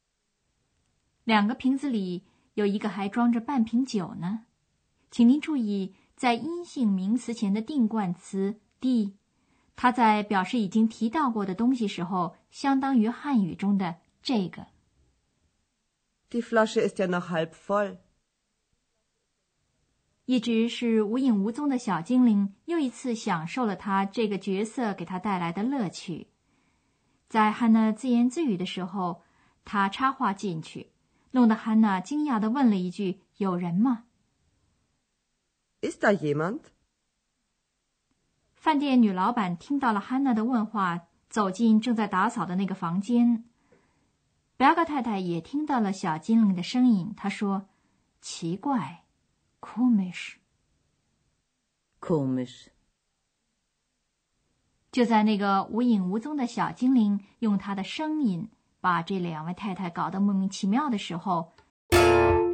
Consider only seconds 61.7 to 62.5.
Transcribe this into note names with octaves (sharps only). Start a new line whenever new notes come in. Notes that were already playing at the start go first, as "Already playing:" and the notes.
E2 A#2 E3 F4 A4 F5